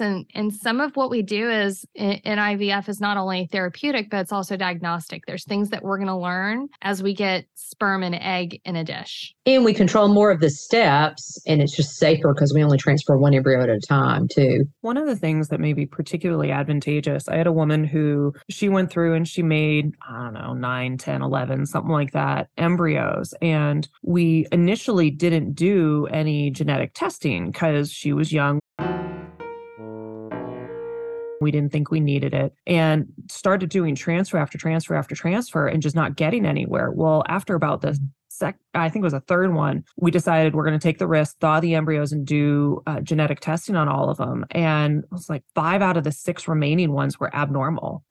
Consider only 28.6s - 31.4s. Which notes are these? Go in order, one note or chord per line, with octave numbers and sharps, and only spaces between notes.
D#2 F3 F#4
A#4
A2
A#1 B2
A#4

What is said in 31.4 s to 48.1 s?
We didn't think we needed it and started doing transfer after transfer after transfer and just not getting anywhere. Well, after about the sec, I think it was a third one, we decided we're going to take the risk, thaw the embryos, and do uh, genetic testing on all of them. And it was like five out of the six remaining ones were abnormal.